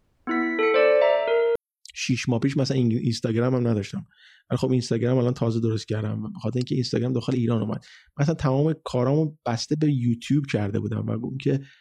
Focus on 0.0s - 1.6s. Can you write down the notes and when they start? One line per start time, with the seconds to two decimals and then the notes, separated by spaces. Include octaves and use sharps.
0.27 B3 E4 B6
0.59 A4 C#7
0.74 C5 D5
1.01 E5 A#5
1.28 A#4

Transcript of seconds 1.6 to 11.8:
شیش ماه پیش مثلا اینستاگرام هم نداشتم. ولی خب اینستاگرام الان تازه درست کردم به خاطر اینکه اینستاگرام داخل ایران اومد. مثلا تمام کارامو بسته به یوتیوب کرده بودم و که